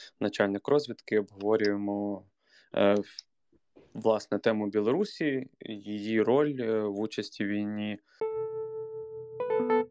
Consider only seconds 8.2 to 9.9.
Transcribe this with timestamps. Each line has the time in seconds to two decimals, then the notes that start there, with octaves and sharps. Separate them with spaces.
8.21 A4
9.40 B4
9.50 A4
9.60 B3
9.70 A4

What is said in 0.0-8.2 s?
начальник розвідки, обговорюємо власне тему Білорусі, її роль е, в участі війні